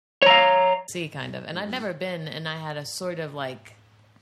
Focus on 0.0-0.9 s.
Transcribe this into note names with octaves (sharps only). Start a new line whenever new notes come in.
C#5 F5 A#5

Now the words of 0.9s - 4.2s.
see, kind of. And I'd mm-hmm. never been, and I had a sort of like